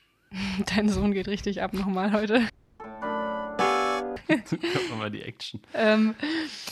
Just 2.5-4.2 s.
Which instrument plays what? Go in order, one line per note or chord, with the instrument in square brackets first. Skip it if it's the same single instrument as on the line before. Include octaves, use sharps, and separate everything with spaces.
[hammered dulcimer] A2 A4
[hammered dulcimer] F#2 D4 [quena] B5
[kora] B3 G4 F5 [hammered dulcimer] G#4 [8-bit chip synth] D5 G#5 C#6 [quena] E6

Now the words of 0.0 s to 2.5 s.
Dein Sohn geht richtig ab nochmal heute.